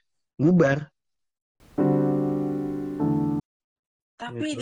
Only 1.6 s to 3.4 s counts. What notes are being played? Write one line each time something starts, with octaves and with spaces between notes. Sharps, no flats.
D3 G3 C4 F#4
E2 D3 A3